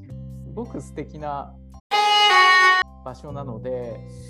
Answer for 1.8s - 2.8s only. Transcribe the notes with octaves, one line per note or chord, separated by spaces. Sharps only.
G#4
F#4